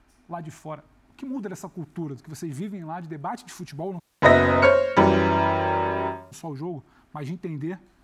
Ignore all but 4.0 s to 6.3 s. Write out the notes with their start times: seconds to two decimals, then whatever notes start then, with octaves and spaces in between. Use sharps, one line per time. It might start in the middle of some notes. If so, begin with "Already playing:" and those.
4.22 F#1 F#2 B3 D#5 E5 A#6
4.62 C5 C#5 F6 C#7
4.97 F#2 E3 G3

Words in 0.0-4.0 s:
lá de fora? O que muda dessa cultura, do que vocês vivem lá de debate de futebol, não